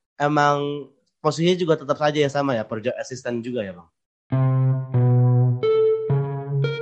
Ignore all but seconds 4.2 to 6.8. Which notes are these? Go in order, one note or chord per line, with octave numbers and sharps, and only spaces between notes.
C3
B2
A4
C#3
A#4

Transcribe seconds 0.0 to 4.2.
emang posisinya juga tetap saja ya sama ya, project assistant juga ya bang?